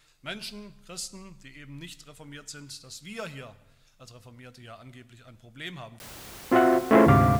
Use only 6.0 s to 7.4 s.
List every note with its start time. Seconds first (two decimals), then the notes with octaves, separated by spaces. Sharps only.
6.51 C4 F4 F#4 C5 E5 F#5
6.91 A3 C#4 E4 F4 G#4 C5
7.06 D2 G#2 C3 F5 D6